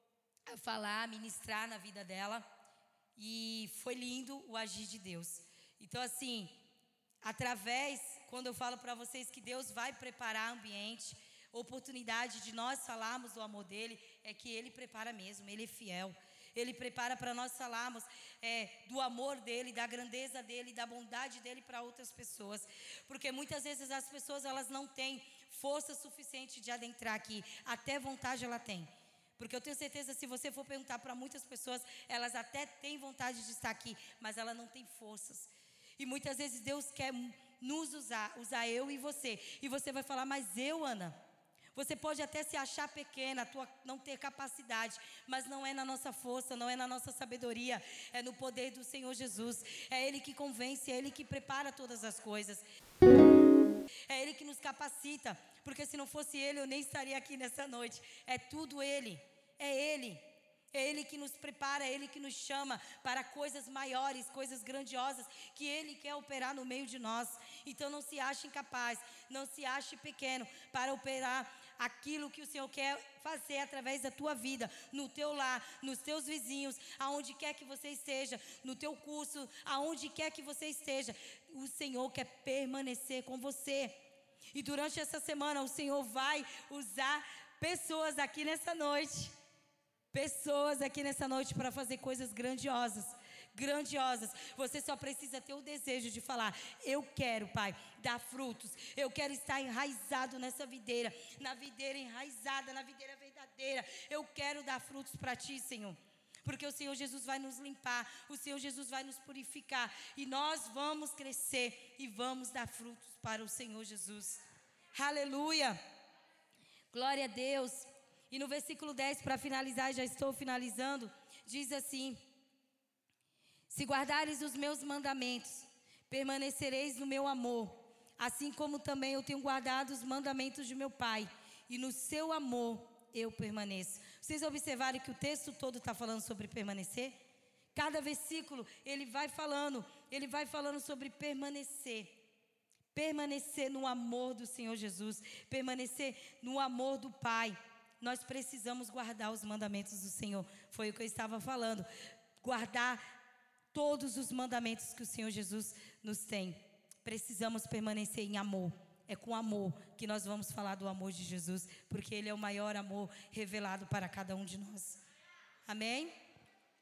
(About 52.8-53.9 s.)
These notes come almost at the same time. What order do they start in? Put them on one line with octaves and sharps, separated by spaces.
F#4 B3 C#4 G#3 D#4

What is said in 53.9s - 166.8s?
é Ele que nos capacita, porque se não fosse Ele, eu nem estaria aqui nessa noite. É tudo Ele, é Ele. É Ele que nos prepara, é Ele que nos chama para coisas maiores, coisas grandiosas, que Ele quer operar no meio de nós. Então não se ache incapaz, não se ache pequeno para operar aquilo que o Senhor quer fazer através da tua vida, no teu lar, nos teus vizinhos, aonde quer que você esteja, no teu curso, aonde quer que você esteja. O Senhor quer permanecer com você. E durante essa semana o Senhor vai usar pessoas aqui nessa noite pessoas aqui nessa noite para fazer coisas grandiosas. Grandiosas. Você só precisa ter o desejo de falar: Eu quero, Pai, dar frutos. Eu quero estar enraizado nessa videira, na videira enraizada, na videira verdadeira. Eu quero dar frutos para Ti, Senhor. Porque o Senhor Jesus vai nos limpar, o Senhor Jesus vai nos purificar e nós vamos crescer e vamos dar frutos para o Senhor Jesus. Aleluia! Glória a Deus. E no versículo 10, para finalizar, já estou finalizando, diz assim: Se guardares os meus mandamentos, permanecereis no meu amor, assim como também eu tenho guardado os mandamentos de meu Pai, e no seu amor eu permaneço. Vocês observaram que o texto todo está falando sobre permanecer? Cada versículo ele vai falando, ele vai falando sobre permanecer. Permanecer no amor do Senhor Jesus, permanecer no amor do Pai nós precisamos guardar os mandamentos do Senhor. Foi o que eu estava falando. Guardar todos os mandamentos que o Senhor Jesus nos tem. Precisamos permanecer em amor. É com amor que nós vamos falar do amor de Jesus, porque Ele é o maior amor revelado para cada um de nós. Amém?